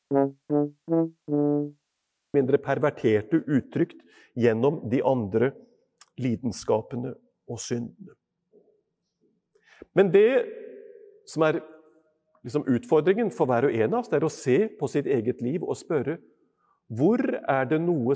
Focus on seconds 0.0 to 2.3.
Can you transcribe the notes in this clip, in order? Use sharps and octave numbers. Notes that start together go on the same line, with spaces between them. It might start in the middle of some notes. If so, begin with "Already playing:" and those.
C#3
D3
E3
D3